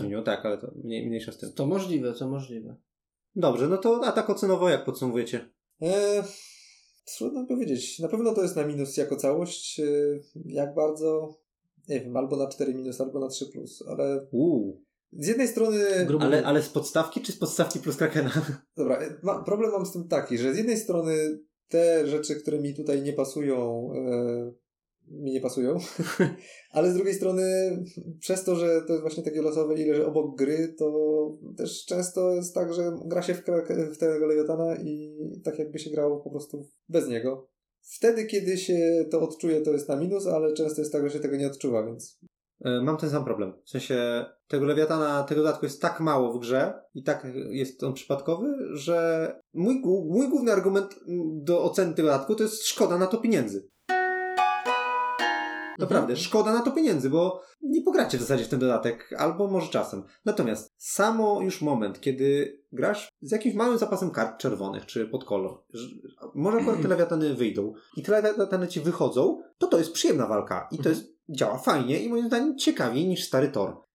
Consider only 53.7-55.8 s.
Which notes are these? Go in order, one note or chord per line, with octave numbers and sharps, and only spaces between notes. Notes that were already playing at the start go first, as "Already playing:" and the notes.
F#4
F#5 G#5 D6
B4 D#5 B5
D#4 F4 G#5 A#5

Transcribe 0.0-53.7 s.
zmieniło, tak, ale to mniej, mniejsza z tym. To możliwe, to możliwe. Dobrze, no to a tak ocenowo jak podsumowujecie? Eee, trudno powiedzieć. Na pewno to jest na minus jako całość. Eee, jak bardzo? Nie wiem, albo na 4 minus, albo na 3 plus, ale Uuu. z jednej strony. Grubo Ale, ale z podstawki czy z podstawki plus Krakena? Dobra, ma, problem mam z tym taki, że z jednej strony te rzeczy, które mi tutaj nie pasują, e, mi nie pasują, ale z drugiej strony przez to, że to jest właśnie takie losowe ile, że obok gry, to też często jest tak, że gra się w, krak- w tego Lewiatana i tak jakby się grało po prostu bez niego. Wtedy, kiedy się to odczuje, to jest na minus, ale często jest tak, że się tego nie odczuwa, więc Mam ten sam problem. W sensie tego lewiatana, tego dodatku jest tak mało w grze i tak jest on przypadkowy, że mój, mój główny argument do oceny tego dodatku to jest szkoda na to pieniędzy.